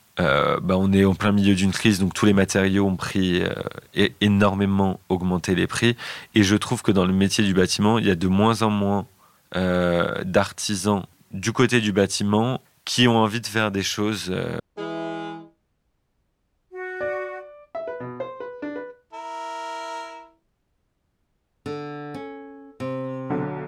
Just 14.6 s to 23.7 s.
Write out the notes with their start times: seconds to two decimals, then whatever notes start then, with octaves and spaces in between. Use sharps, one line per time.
14.78 E3 G#3 E4
16.72 F#4
17.01 D5
17.75 E5
17.88 B4
18.00 B2
18.20 C5
18.40 B4
18.62 D4
18.76 B4
19.13 E4 A#4
21.66 D3
22.14 C#4
22.80 C3
23.30 B1 D3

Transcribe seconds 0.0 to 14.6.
Euh, bah, on est en plein milieu d'une crise, donc tous les matériaux ont pris euh, énormément augmenté les prix. Et je trouve que dans le métier du bâtiment, il y a de moins en moins d'artisans du côté du bâtiment qui ont envie de faire des choses